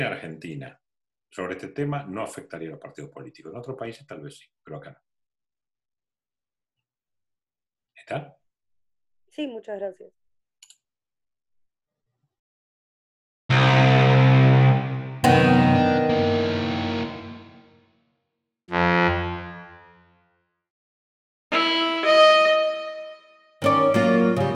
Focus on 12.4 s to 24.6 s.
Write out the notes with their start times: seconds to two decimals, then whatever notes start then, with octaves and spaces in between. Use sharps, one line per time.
13.50 C2
15.24 F#2 C3 D#3 B3
15.75 D4
16.09 A#3 E4
18.70 F2
21.51 E4
22.05 D#5
23.62 D#3 C#4 D5
23.94 F#3 A#3 F4
24.37 C#3 G3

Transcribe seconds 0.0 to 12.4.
Argentina sobre este tema no afectaría a los partidos políticos. En otros países tal vez sí, pero acá no. ¿Está? Sí, muchas gracias.